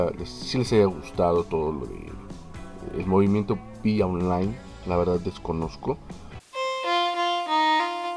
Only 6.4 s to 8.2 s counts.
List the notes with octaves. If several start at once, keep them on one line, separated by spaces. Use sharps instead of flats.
C5
F4
F4
D#4
F4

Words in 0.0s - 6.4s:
si les haya gustado todo lo de el movimiento vía online, la verdad desconozco